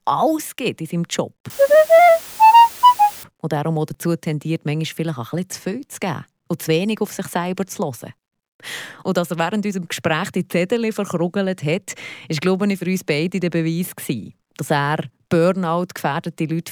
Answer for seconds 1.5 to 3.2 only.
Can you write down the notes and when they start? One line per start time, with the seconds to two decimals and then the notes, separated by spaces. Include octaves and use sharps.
1.59 C#5
1.70 D5
1.75 D#5
1.90 E5
1.99 F5
2.08 E5
2.40 A5
2.53 A#5
2.83 B5
2.99 G#5